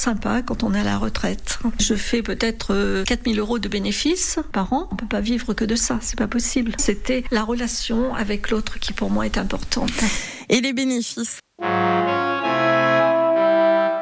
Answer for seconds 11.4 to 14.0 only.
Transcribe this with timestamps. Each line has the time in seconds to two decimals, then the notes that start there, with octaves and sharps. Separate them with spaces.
11.61 G#2 F#3 F4
12.06 C#4 C#5
12.43 C3 A3 E4 G#5
13.35 G3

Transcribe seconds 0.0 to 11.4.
sympa quand on est à la retraite. Je fais peut-être 4000 euh, euros de bénéfices par an. On peut pas vivre que de ça. C'est pas possible. C'était la relation avec l'autre qui pour moi est importante. Et les bénéfices